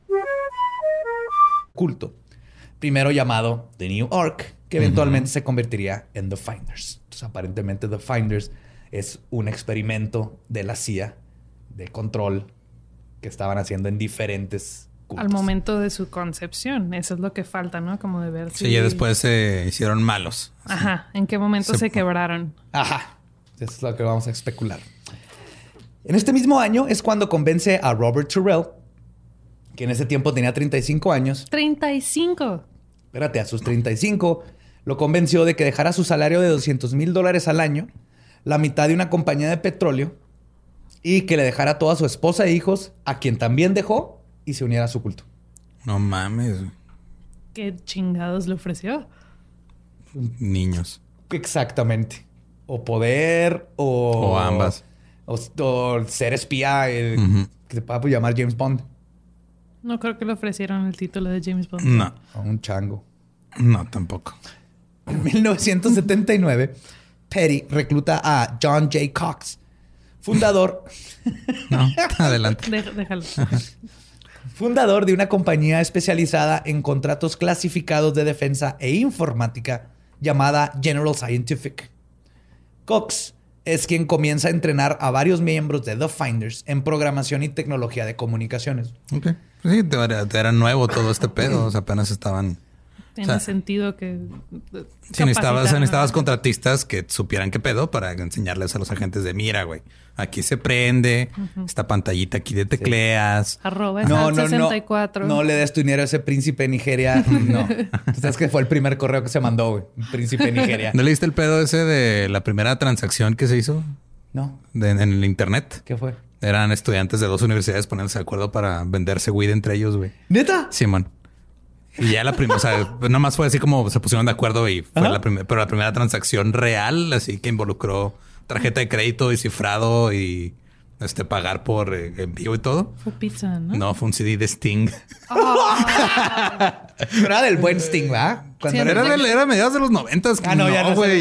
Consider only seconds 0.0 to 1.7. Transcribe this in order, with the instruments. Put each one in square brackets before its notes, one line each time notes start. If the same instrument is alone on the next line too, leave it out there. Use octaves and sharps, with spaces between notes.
[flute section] G4
C#5
B5
D#5
A#4
D6